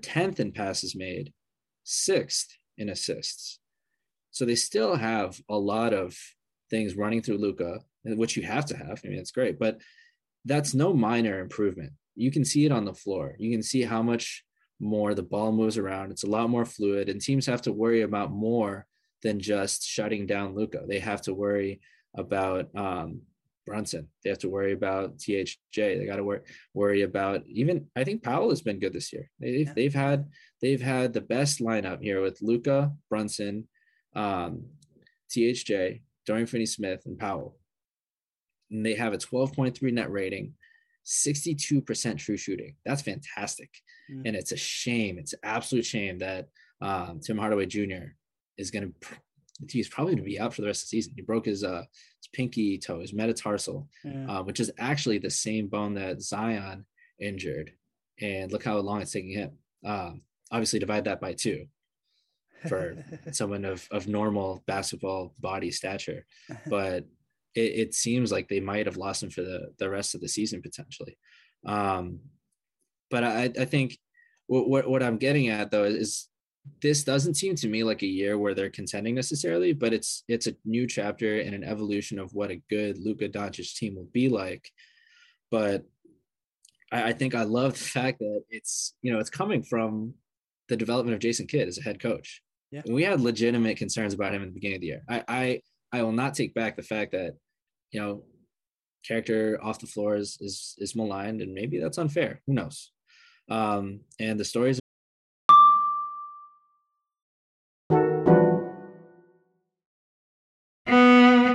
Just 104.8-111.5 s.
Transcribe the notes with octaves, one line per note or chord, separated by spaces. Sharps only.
D6
D#3 F#4 A4
E3 F3 G3 D4 F#4 B4
B3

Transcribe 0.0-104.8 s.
10th in passes made, sixth in assists. So they still have a lot of things running through Luka, which you have to have. I mean, it's great, but that's no minor improvement. You can see it on the floor. You can see how much more the ball moves around. It's a lot more fluid, and teams have to worry about more than just shutting down Luka. They have to worry about um, Brunson. They have to worry about THJ. They got to wor- worry about even. I think Powell has been good this year. They've, yeah. they've had they've had the best lineup here with Luka Brunson, um, THJ, Dorian Finney Smith, and Powell. And they have a 12.3 net rating, 62% true shooting. That's fantastic. Mm. And it's a shame. It's an absolute shame that um, Tim Hardaway Jr. is going to, he's probably going to be out for the rest of the season. He broke his, uh, pinky toe, his metatarsal, yeah. uh, which is actually the same bone that Zion injured. And look how long it's taking him. Um, obviously, divide that by two for someone of, of normal basketball body stature. But it, it, seems like they might have lost him for the, the rest of the season potentially. Um, but I, I think what, what, what I'm getting at though is this doesn't seem to me like a year where they're contending necessarily, but it's it's a new chapter and an evolution of what a good Luka Doncic team will be like. But I, I think I love the fact that it's you know it's coming from the development of Jason Kidd as a head coach. Yeah. we had legitimate concerns about him in the beginning of the year. I, I I will not take back the fact that, you know, character off the floor is is, is maligned, and maybe that's unfair. Who knows? Um, and the stories